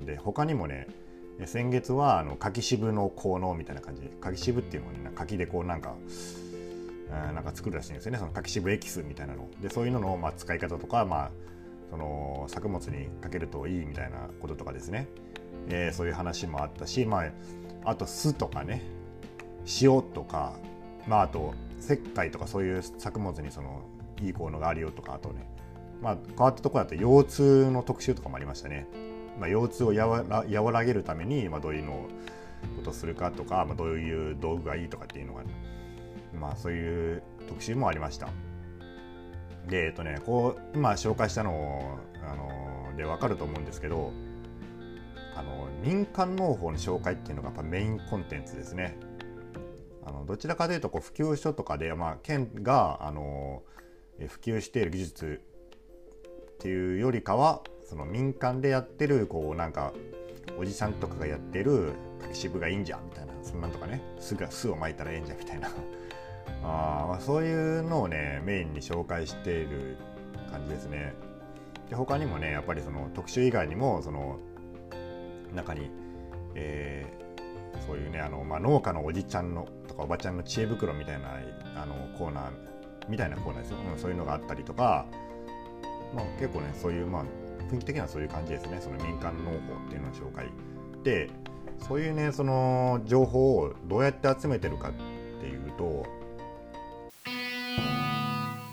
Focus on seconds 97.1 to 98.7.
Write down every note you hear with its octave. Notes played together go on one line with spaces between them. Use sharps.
B3
A2 D3 E3